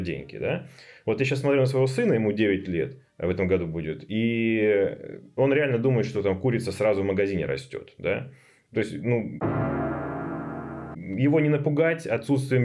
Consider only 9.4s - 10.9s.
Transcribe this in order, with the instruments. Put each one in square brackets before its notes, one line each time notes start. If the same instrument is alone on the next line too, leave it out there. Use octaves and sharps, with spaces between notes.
[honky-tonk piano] A#1 D#2 A#2 C#3 E3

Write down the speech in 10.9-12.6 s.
его не напугать отсутствием